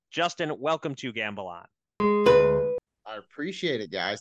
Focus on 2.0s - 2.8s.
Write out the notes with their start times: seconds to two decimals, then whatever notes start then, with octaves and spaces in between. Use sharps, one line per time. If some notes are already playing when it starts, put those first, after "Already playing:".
Already playing: G#3
2.26 D2 B4